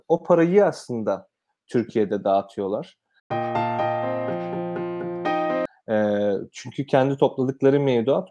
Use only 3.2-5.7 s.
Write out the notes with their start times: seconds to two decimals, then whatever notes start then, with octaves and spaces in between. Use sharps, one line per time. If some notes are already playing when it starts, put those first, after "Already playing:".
3.30 A#2 D#5 G5
3.55 A#2 F5 A5
3.79 A#2 D#5 G5
4.03 C4
4.28 F3
4.53 F3
4.76 F3
5.01 F3
5.25 D#4 D#5 G5
5.50 C4